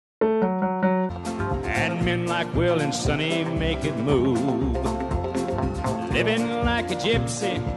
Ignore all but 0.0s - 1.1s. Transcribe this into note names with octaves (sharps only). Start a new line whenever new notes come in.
A3
F#3
F#3
F#3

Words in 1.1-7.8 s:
and men like Will and Sonny make it move. Living like a gypsy,